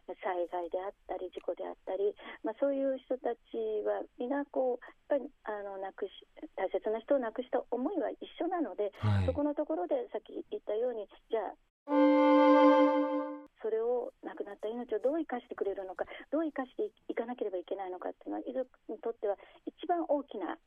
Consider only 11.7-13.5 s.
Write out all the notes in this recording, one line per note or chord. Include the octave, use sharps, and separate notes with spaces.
D4 C5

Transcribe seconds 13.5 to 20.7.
それを亡くなった命をどう生かしてくれるのか、どう生かしていかなければいけないのかっていうのは、遺族にとっては一番大きな